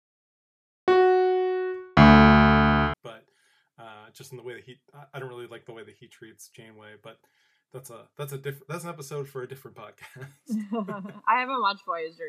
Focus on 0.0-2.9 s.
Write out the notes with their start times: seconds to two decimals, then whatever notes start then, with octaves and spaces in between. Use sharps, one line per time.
0.88 F#4
1.97 D2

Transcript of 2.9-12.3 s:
but uh, just in the way that he I don't really like the way that he treats Janeway but that's a that's a different that's an episode for a different podcast. I haven't watched Voyager